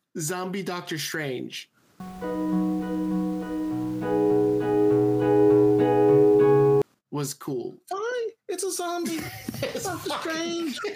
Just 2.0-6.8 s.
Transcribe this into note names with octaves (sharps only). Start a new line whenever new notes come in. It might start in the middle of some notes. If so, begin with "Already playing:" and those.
Already playing: F#3
D#4 B4
F#3
D#4 B4
F#3
D#4 B4
B2
B3 D#4 G#4 B4
B2
B3 D#4 G#4 B4
B2
B3 D#4 G#4 B4
B2
B3 D#4 G#4 B4
C#3
B3 G#4 C#5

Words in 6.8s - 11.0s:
was cool. Fine, it's a zombie. Doctor Strange,